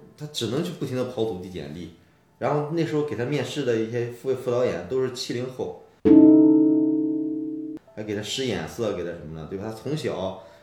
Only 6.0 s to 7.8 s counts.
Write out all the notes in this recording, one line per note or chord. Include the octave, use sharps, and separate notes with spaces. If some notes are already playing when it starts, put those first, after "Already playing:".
C#4 D#4 E4 A4